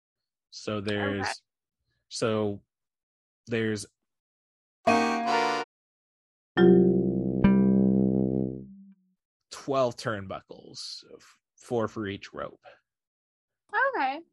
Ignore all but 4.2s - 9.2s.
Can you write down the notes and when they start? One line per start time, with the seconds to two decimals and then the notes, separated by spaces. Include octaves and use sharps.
4.87 A#3 C#4 D#4 F#4 G4 C#6 D#7
5.26 D3 F4 F#4 A#4 B4
6.57 C2 F#3 F4 G4
7.44 G3